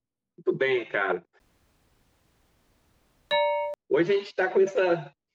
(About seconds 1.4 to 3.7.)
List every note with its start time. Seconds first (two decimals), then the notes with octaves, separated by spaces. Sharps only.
3.31 D5 A#5 C#7 F7